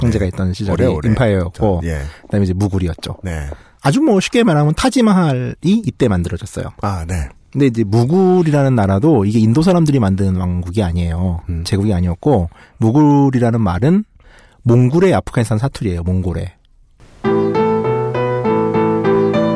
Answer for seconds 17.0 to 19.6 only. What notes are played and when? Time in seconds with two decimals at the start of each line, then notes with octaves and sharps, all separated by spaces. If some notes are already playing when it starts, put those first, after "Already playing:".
17.24 A2 E3 G4
17.55 A2 E3 A4
17.84 B2 A4
18.14 B2 B4
18.44 A2 E3 A4
18.74 A2 E3 A4
19.04 A2 E3 G4
19.34 A2 E3 D5